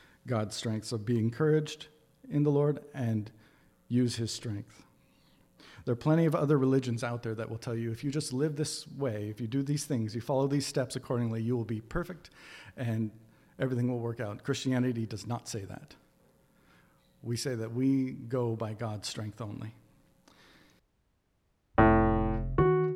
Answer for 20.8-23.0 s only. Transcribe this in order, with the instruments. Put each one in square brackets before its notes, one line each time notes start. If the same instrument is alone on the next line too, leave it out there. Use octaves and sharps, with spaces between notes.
[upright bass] F1 C3 [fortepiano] A2
[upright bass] D#3 E3 [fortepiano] F#4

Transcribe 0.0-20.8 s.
God's strength. So be encouraged in the Lord and use His strength. There are plenty of other religions out there that will tell you if you just live this way, if you do these things, you follow these steps accordingly, you will be perfect and everything will work out. Christianity does not say that. We say that we go by God's strength only.